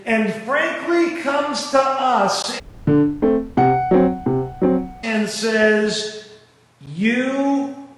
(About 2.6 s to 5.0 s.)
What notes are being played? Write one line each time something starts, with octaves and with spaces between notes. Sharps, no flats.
D3
A3 C4
C3 F#5
F#3 C4
C3
F#3 C4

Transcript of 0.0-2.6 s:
and frankly comes to us